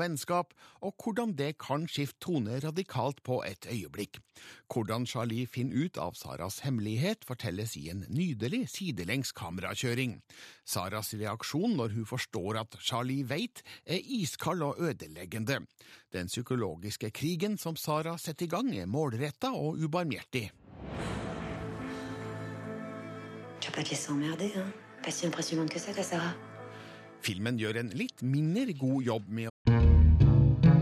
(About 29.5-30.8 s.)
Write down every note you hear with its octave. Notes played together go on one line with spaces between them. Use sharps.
A#2
G1 D#2
C#2 A2 C#3
C#3 E3